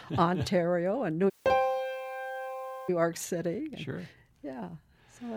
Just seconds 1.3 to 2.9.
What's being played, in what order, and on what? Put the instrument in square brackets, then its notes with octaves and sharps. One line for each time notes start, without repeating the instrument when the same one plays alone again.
[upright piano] C5 G5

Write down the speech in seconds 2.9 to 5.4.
York City. and- Sure. Yeah, so